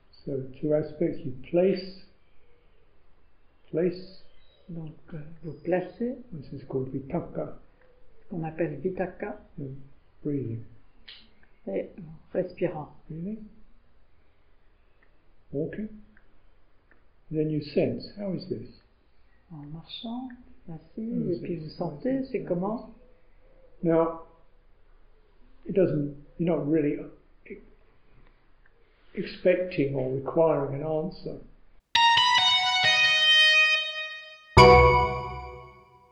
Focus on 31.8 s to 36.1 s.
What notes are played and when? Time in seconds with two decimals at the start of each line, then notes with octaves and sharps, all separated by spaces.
31.96 A#5
32.18 B5
32.38 F#5
32.85 D#5
34.57 C2 F#4 B4 C#6 D7